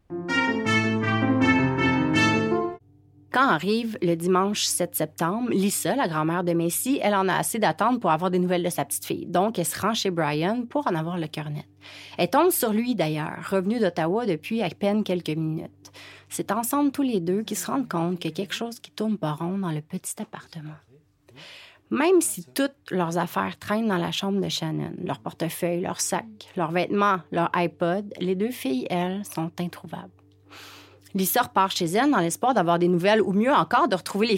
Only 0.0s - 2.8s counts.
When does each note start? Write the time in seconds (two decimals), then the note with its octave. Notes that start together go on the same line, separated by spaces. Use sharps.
0.10 F3
0.29 C4 A#4
0.47 A3
0.65 A2 A4
0.84 A3
1.03 A2 G4
1.22 C4
1.40 F2 A4
1.58 C3
1.77 F2 A4
1.95 D#3
2.14 A2 A4
2.33 A3
2.51 F4